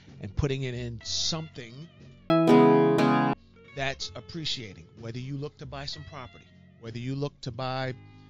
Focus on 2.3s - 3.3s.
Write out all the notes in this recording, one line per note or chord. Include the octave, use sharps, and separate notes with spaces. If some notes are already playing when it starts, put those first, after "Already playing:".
Already playing: E3 E5 G#5
C#3 G#3 B3
C#3 G#3 B3